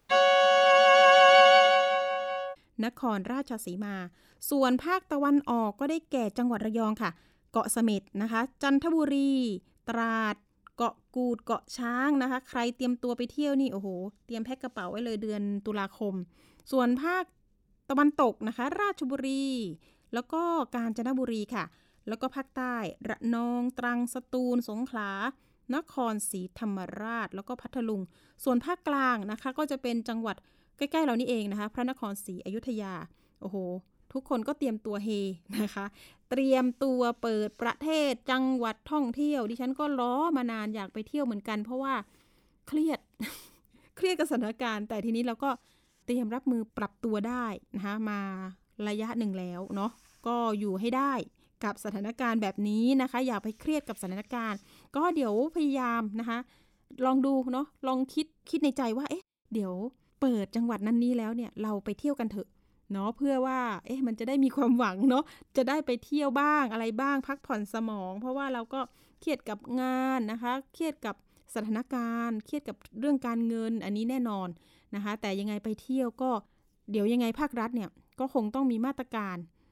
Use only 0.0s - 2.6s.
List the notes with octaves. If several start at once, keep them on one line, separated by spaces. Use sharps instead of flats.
C#5 F#5